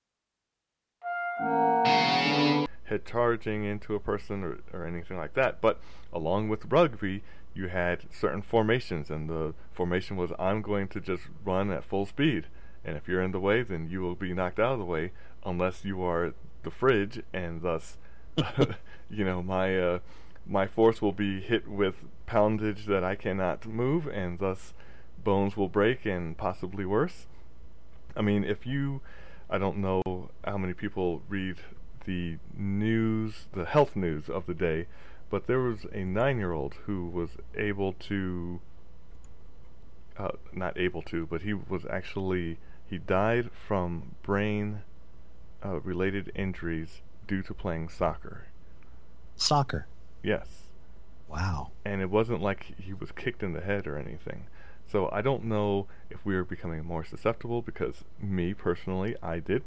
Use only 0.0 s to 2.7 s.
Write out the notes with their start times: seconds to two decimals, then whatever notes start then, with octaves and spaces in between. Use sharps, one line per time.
1.04 F5
1.39 A1 A#3 F#5
1.85 E1 C#3
2.25 D3 B3 D4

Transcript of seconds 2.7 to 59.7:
head charging into a person or, or anything like that. But along with rugby, you had certain formations, and the formation was I'm going to just run at full speed. And if you're in the way, then you will be knocked out of the way unless you are the fridge, and thus, you know, my uh, my force will be hit with poundage that I cannot move, and thus bones will break and possibly worse. I mean, if you, I don't know how many people read the news, the health news of the day, but there was a nine year old who was able to, uh, not able to, but he was actually, he died from brain uh, related injuries due to playing soccer. Soccer? Yes. Wow. And it wasn't like he was kicked in the head or anything. So I don't know if we are becoming more susceptible because me personally, I did